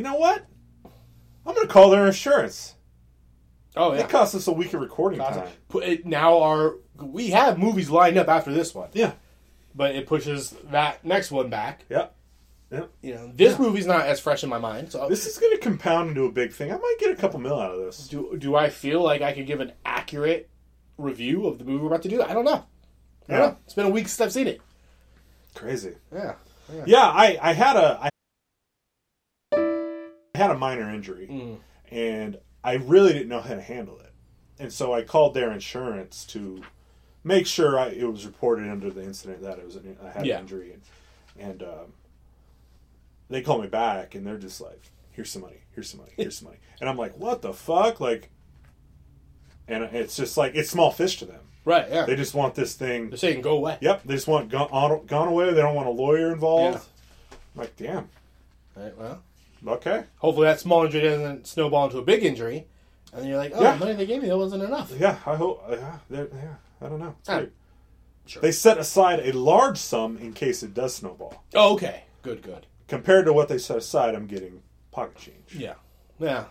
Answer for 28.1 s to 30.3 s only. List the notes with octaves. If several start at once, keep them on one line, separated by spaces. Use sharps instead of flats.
E4 D5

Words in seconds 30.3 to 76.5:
had a minor injury, Mm. and I really didn't know how to handle it, and so I called their insurance to make sure I, it was reported under the incident that it was an, I had Yeah. an injury, and, and um, they called me back, and they're just like, "Here's some money. Here's some money. Here's some money," and I'm like, "What the fuck?" Like, and it's just like it's small fish to them. Right. Yeah. They just want this thing They're saying go away. Yep, they just want gone, gone away. They don't want a lawyer involved. Yeah. I'm like, damn. Right, well, Okay. hopefully that small injury doesn't snowball into a big injury, and you're like, oh, Yeah. the money they gave me that wasn't enough. Yeah, I hope. Yeah, they're- yeah, I don't know. Ah, sure. They set aside a large sum in case it does snowball. Oh, okay. Good. Good. Compared to what they set aside, I'm getting pocket change. Yeah. Yeah.